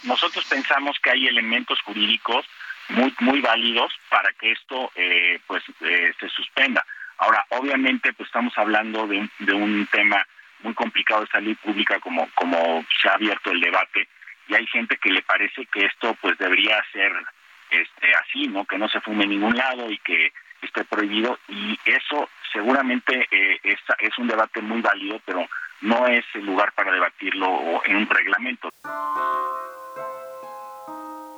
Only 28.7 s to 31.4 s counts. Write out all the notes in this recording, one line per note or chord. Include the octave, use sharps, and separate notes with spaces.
D4 D5 E5 C6
F#4 C5 D#5 E5
G5
C5 E5 F#5 A5
G#5
D#4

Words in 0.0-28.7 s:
Nosotros pensamos que hay elementos jurídicos muy muy válidos para que esto eh, pues eh, se suspenda. Ahora, obviamente, pues estamos hablando de un, de un tema muy complicado de salud pública como como se ha abierto el debate y hay gente que le parece que esto pues debería ser este así, ¿no? Que no se fume en ningún lado y que esté prohibido y eso seguramente eh, es, es un debate muy válido, pero no es el lugar para debatirlo en un reglamento.